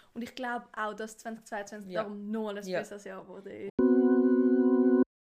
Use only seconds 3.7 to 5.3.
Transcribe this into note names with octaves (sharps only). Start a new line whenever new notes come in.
B3 C4 F#4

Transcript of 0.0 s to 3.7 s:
Und ich glaube auch, dass 2022 Ja. darum noch ein besseres Jahr geworden ist.